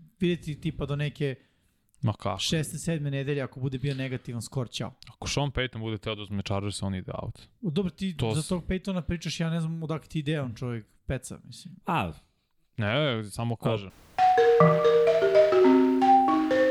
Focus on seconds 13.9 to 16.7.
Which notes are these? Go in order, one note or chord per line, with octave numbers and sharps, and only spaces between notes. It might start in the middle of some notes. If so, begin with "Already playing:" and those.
F#5
A#4
E3
A#4
E5
G4
D#5
F#4
C4
G5
D#4
C5